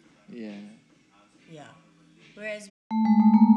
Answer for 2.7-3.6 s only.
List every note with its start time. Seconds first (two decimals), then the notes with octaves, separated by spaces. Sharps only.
2.91 A3
3.05 G#3
3.20 A3
3.34 A#3